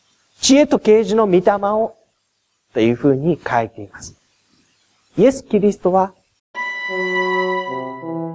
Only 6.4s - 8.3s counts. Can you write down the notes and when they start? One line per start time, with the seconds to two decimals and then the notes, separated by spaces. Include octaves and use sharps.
6.56 B5
6.90 F#3
7.68 C3
8.02 E3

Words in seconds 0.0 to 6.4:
知恵と啓示の御霊をというふうに書いています。イエス・キリストは